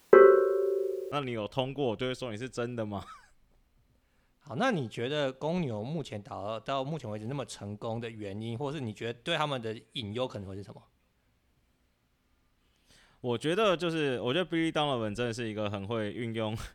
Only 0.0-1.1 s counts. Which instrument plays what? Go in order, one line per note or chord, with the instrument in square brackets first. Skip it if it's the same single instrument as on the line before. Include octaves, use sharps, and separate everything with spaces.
[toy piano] F#4 G4 A4 A#4 C5 C#5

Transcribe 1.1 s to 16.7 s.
那你有通过，我就会说你是真的吗？好，那你觉得公牛目前打到到目前为止那么成功的原因，或者是你觉得对他们的隐忧可能会是什么？我觉得就是，我觉得 Billy Donovan 真的是一个很会运用。